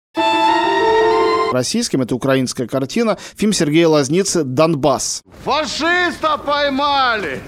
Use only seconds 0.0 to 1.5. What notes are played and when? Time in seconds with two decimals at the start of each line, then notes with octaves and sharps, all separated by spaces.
0.17 E4 A5
0.32 E4
0.48 F4 A#5
0.64 G4
0.79 A4
0.90 A4
1.01 F4
1.10 G4 C6
1.21 F4
1.32 F4